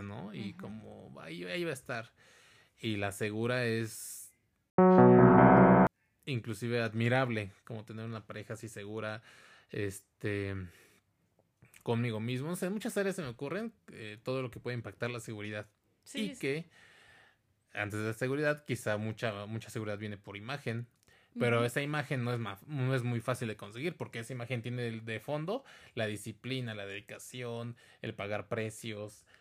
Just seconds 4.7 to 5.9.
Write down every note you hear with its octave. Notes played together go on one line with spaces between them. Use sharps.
F#3
B2
C2
C2
F#3